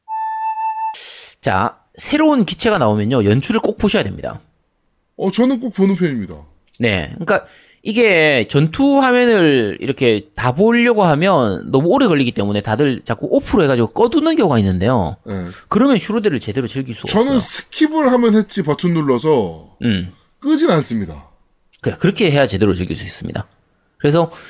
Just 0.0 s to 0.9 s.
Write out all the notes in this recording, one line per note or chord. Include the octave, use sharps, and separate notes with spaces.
A5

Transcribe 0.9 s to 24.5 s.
자, 새로운 기체가 나오면요, 연출을 꼭 보셔야 됩니다. 어, 저는 꼭 보는 편입니다. 네, 그러니까 이게 전투 화면을 이렇게 다 보려고 하면 너무 오래 걸리기 때문에 다들 자꾸 off로 해가지고 꺼두는 경우가 있는데요. 네. 그러면 슈로대를 제대로 즐길 수가 저는 없어요. skip을 하면 했지 버튼 눌러서 음. 끄진 않습니다. 그래, 그렇게 해야 제대로 즐길 수 있습니다. 그래서